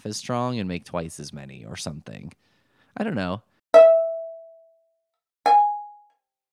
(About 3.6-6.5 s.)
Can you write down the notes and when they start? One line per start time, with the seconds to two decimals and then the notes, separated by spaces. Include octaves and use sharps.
3.74 E5
5.46 G#5